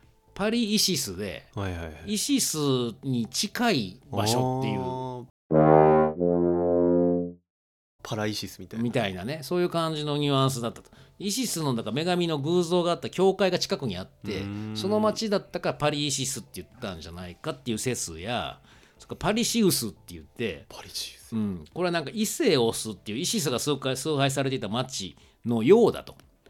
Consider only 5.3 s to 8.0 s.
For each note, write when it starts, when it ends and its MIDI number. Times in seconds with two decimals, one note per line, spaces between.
5.51 6.05 39
6.18 7.27 41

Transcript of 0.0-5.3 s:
パリイシスではいはいはい。イシスに近い場所っていう。